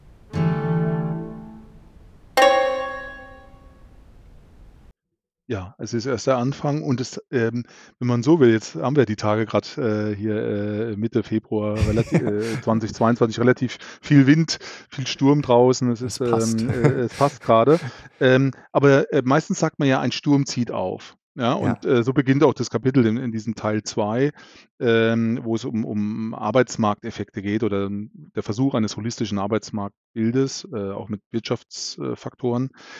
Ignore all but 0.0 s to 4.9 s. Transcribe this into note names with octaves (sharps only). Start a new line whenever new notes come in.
D3 E3 G3 A3
C4 C#5